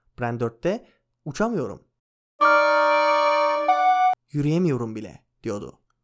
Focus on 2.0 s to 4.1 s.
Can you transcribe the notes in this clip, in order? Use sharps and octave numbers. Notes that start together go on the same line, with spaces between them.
D#4 D5 C#6 D6 F6
F#5 D6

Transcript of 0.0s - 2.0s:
Bran 4'te uçamıyorum,